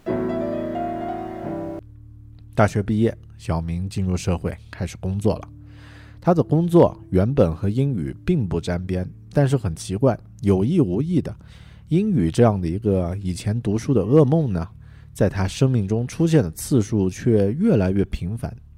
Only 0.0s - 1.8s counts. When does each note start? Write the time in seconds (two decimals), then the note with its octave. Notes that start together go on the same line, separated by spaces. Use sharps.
0.06 A1 A2 F#3 B3 E5
0.29 E5
0.41 D5
0.52 D#5
0.75 F5
1.01 F5
1.08 F#5
1.43 G2 E3 G3